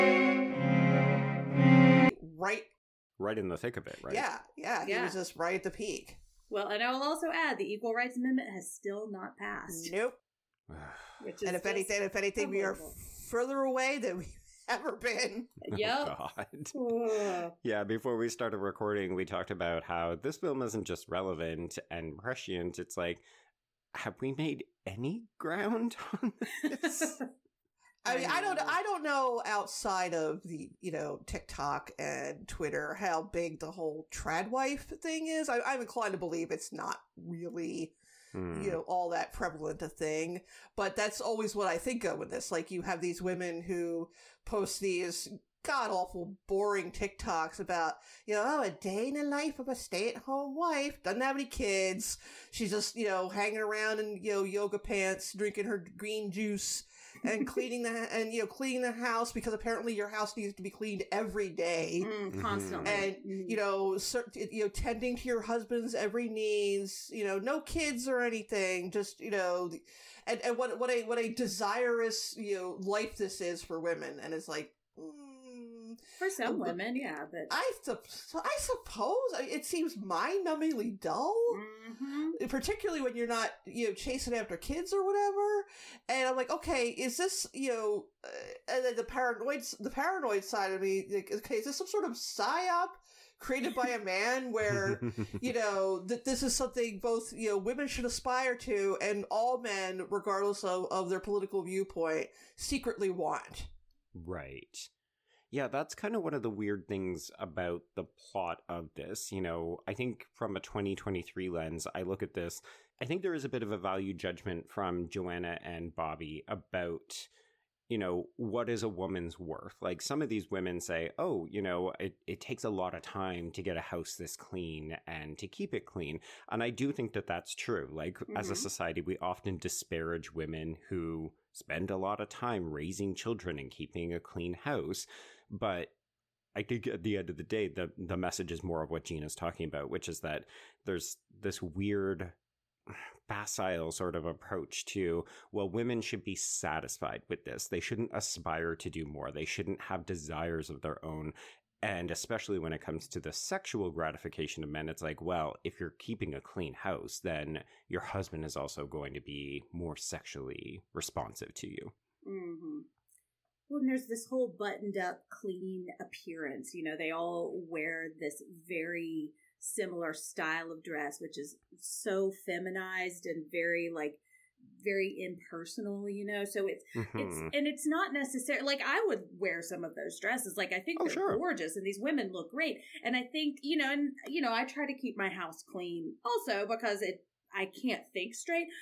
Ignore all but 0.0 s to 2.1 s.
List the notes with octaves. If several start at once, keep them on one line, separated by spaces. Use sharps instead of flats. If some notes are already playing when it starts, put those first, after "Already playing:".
Already playing: G#3 C4 F#4 C#5
C#3 F3 G#3 C4
C#3 F3 C4